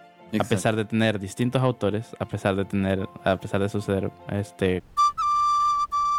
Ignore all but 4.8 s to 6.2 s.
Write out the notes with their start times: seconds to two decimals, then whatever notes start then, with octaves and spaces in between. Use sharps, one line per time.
4.97 D6
5.18 E6
5.22 D6
5.92 D6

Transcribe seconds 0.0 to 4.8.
a pesar de tener distintos autores, a pesar de tener, a pesar de suceder, este,